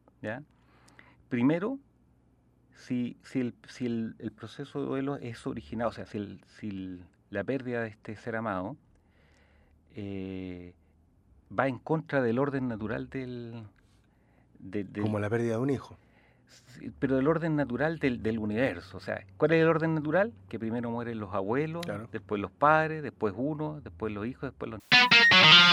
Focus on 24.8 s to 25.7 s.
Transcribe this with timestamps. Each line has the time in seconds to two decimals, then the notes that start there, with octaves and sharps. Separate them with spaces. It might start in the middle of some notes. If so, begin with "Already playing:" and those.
24.93 B3
25.12 A#3
25.32 F#3
25.44 D#3
25.52 F3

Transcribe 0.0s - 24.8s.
¿ya? Primero, si, si, el, si el, proceso de duelo es originado, o sea, si, si la pérdida de este ser amado eh, va en contra del orden natural del, Como la pérdida de un hijo pero del orden natural del, del, universo. O sea, ¿cuál es el orden natural? Que primero mueren los abuelos, después los padres, después uno, después los hijos, después los